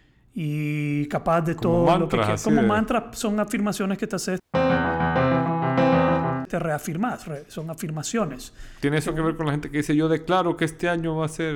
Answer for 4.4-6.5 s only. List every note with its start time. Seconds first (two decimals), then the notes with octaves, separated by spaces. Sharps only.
4.54 E2 C4
4.70 E2
4.84 E3
5.00 E2
5.16 C3 C4
5.31 E3
5.46 E3
5.62 C3
5.77 E3 C4
5.92 E2
6.08 E3
6.23 C3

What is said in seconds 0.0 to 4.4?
y capaz de Como todo lo que Como de- mantras son afirmaciones que te haces,